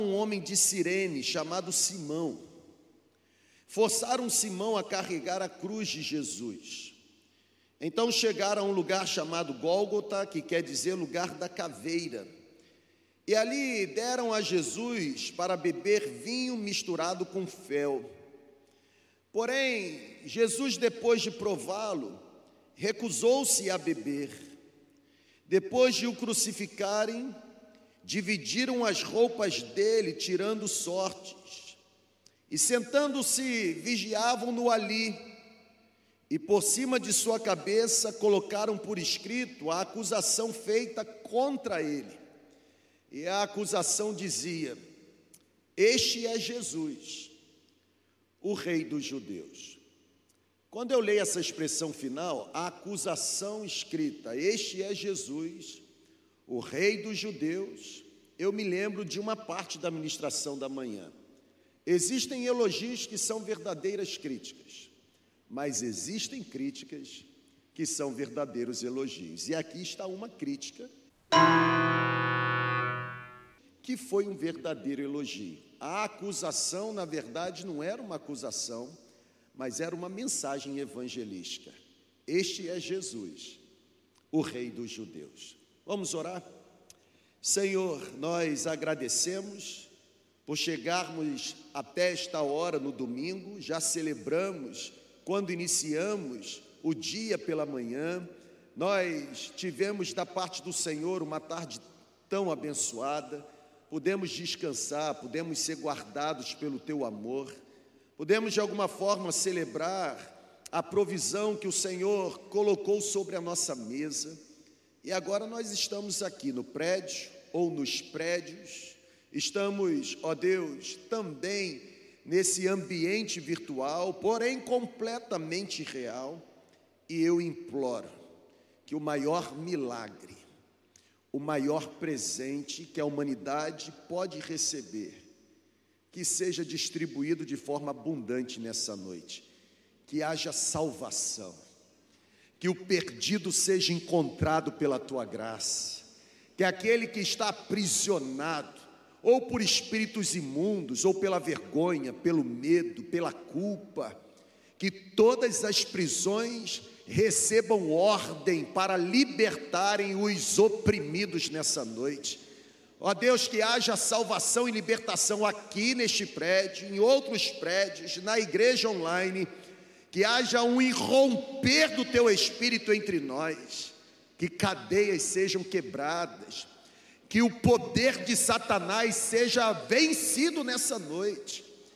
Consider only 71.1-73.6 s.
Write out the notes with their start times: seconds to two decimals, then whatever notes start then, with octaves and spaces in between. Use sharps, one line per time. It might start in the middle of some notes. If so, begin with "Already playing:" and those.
71.32 G#2 B2 E3 E5 B5 C6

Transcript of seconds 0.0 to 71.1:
um homem de Cirene chamado Simão. Forçaram Simão a carregar a cruz de Jesus. Então chegaram a um lugar chamado Gólgota, que quer dizer lugar da caveira. E ali deram a Jesus para beber vinho misturado com fel. Porém, Jesus, depois de prová-lo, recusou-se a beber. Depois de o crucificarem, dividiram as roupas dele, tirando sortes. E sentando-se, vigiavam-no ali. E por cima de sua cabeça colocaram por escrito a acusação feita contra ele. E a acusação dizia: Este é Jesus o rei dos judeus. Quando eu leio essa expressão final, a acusação escrita, este é Jesus, o rei dos judeus, eu me lembro de uma parte da ministração da manhã. Existem elogios que são verdadeiras críticas, mas existem críticas que são verdadeiros elogios. E aqui está uma crítica